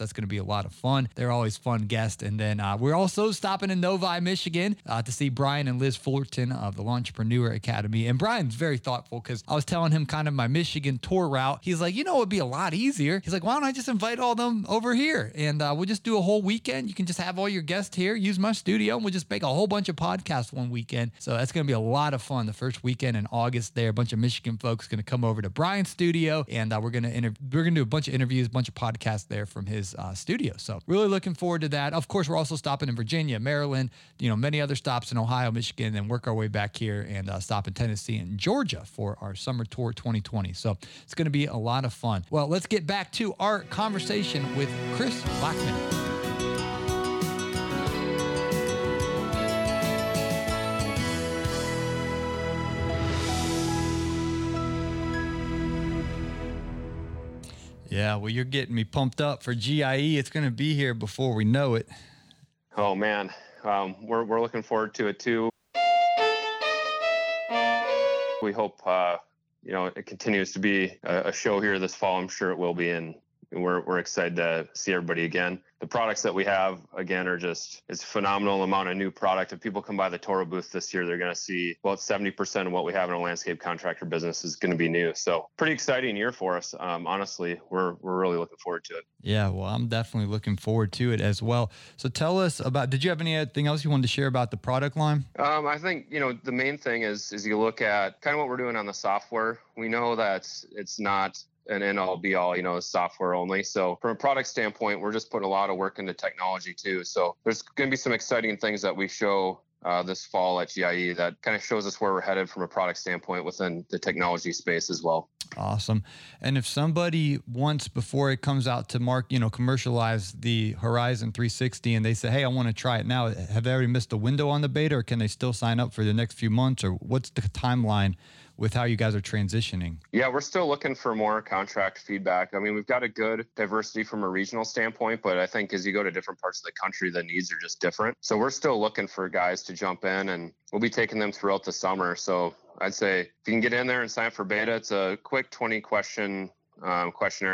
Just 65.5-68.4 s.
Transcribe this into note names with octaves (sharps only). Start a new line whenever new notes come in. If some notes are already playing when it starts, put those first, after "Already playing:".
F5
A4
D#5
E5
A#3 D5
B4 C#5